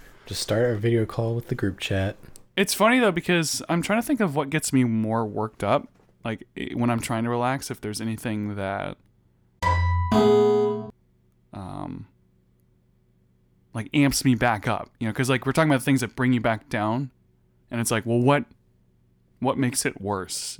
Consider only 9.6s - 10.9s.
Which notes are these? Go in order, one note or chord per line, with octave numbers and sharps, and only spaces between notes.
F2 B5
A#2 A3 B3 G#4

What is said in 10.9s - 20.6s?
um, like amps me back up, you know, because like we're talking about things that bring you back down, and it's like, well, what, what makes it worse?